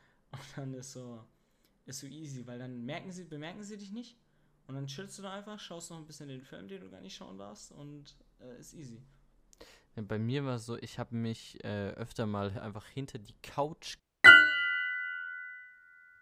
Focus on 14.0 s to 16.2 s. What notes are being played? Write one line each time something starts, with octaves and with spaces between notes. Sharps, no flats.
F6 F#6 B6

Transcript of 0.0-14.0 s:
Und dann ist so, ist so easy, weil dann merken sie, bemerken sie dich nicht. Und dann chillst du da einfach, schaust noch ein bisschen den Film, den du gar nicht schauen darfst und äh, ist easy. Bei mir war es so, ich habe mich äh, öfter mal einfach hinter die Couch